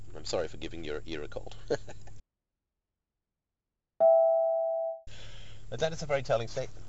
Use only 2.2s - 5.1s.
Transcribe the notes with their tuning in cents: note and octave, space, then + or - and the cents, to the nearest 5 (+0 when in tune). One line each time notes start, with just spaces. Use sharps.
E5 +0 G5 +5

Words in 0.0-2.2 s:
I'm sorry for giving your ear a cold.